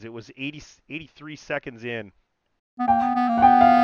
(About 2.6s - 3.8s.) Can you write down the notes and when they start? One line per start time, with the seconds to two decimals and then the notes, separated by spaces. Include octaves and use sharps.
2.79 B3
2.88 A#3 G5
3.02 B3
3.15 B3
3.29 A#3
3.38 F#5
3.42 B3 G5
3.61 F5